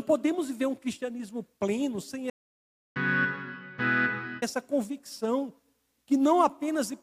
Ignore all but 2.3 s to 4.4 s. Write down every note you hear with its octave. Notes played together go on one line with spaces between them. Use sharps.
C#3 F#3 B3
B2 G#3 B3 E4